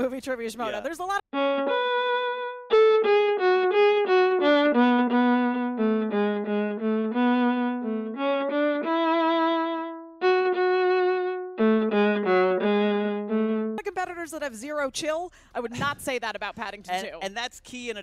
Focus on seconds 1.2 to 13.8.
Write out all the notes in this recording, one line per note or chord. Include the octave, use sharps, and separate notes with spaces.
C#4
B4
A4
G#4
F#4
G#4
F#4
D4
B3
B3
A3
G#3
G#3
A3
B3
A3
C#4
D4
E4
F#4
F#4
A3
G#3
F#3
G#3
A3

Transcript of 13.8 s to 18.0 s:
of competitors that have zero chill. I would not say that about Paddington And, too. and that's key in a